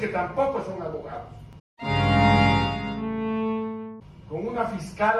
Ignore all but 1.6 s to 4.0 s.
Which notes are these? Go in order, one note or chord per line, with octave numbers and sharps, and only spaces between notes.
A1 G2 C#3 G#3 F5 A#5
A3